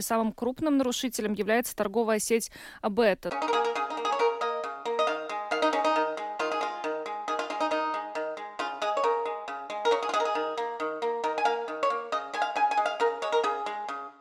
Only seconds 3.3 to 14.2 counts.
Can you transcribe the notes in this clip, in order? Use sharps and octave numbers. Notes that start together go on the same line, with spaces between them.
C#3 C#4
D#4
A#4
A#3 G#4
A#4
C#3 G#4
D#4
A#3
G#4
C#5
C#3 A#4
A#3 D#5
C#3
A#3
D#5
D#3 F5
G#3
D#3 F5
D#4
G#3 C#4
D#4
D#3
G#3
D#3 F4
G#4
G#3 F4
D#3
G#3
D#3 G#4
F4
G#3 F4
D#4
D#3 D#4
G#3
D#3
G#3
C#3 F4
G#3 G#4
C#5
C#3 A#4
G#3
C#3
G#3
A#4
C#3 C#5
G#4
F4
G#3 G#4
A#4
G#4
D#3
A#3
D#3
A#3
D#3 A#4
G#5
A#3 F5
D#3
C#5
A#3
C#3 D#5
G#3 G#5
F5
C#3 G#5
G#5
G#3
F5
C#3 A#4
G#3 C#5
A#4
C#3 G#4
G#3
C#3